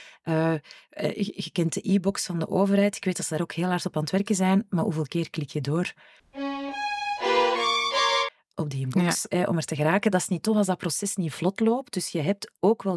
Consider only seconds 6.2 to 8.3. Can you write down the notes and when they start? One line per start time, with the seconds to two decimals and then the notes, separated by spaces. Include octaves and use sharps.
6.37 C#4
6.74 G#5
7.22 A#3 F4 G4 B4
7.58 C#6 D6
7.91 A#4 C#5 C6 D6